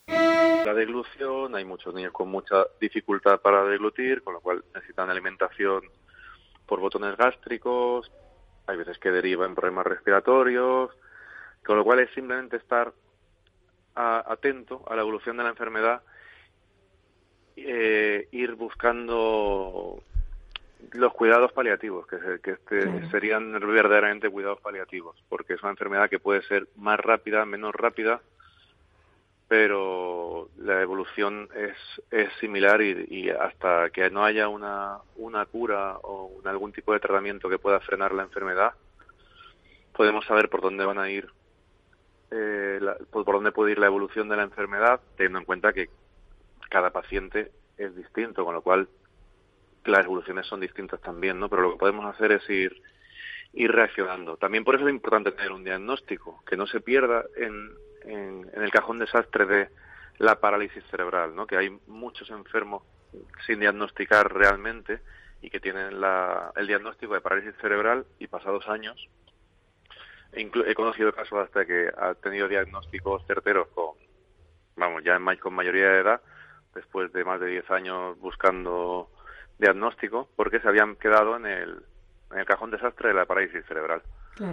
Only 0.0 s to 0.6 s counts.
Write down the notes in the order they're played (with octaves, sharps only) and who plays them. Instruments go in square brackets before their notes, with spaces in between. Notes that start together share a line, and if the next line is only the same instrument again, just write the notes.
[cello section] E4